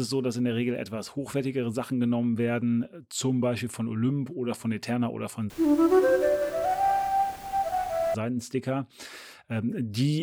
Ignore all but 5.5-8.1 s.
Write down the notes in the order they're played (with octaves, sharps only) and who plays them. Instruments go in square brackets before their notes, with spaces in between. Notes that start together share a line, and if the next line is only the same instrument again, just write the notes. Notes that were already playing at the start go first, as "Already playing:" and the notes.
[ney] E4
D4
E4
F#4
C5
D5
D5
E5
F#5
G5
G5
E5
F#5
E5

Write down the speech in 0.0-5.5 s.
es so, dass in der Regel etwas hochwertigere Sachen genommen werden, zum Beispiel von Olymp oder von Eterna oder von